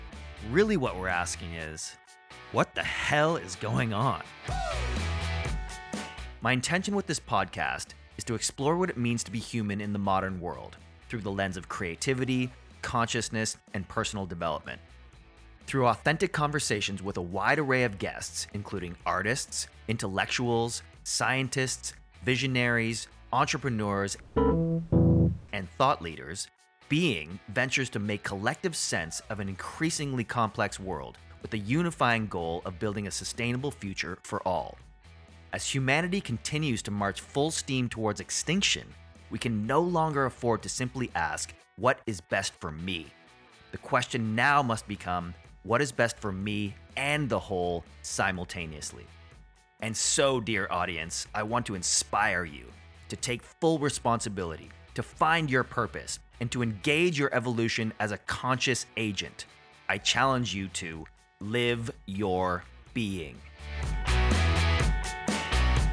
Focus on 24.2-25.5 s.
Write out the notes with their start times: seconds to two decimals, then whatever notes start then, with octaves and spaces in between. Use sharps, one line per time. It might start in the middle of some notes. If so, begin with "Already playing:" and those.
24.36 C#2 C4 C#4 A4 A#4 B5
24.51 E3
24.92 E2 A2 C#3 E3 F#3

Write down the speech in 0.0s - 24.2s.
Really, what we're asking is what the hell is going on? My intention with this podcast is to explore what it means to be human in the modern world through the lens of creativity, consciousness, and personal development. Through authentic conversations with a wide array of guests, including artists, intellectuals, scientists, visionaries, entrepreneurs,